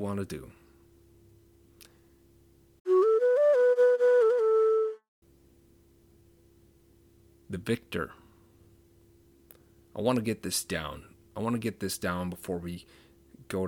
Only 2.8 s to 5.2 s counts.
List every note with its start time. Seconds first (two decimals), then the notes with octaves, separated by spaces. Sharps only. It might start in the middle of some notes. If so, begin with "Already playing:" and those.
2.87 F#4
3.03 A4
3.20 B4
3.37 D5
3.54 B4
3.77 B4
3.99 B4
4.22 A4
4.30 B4
4.39 A4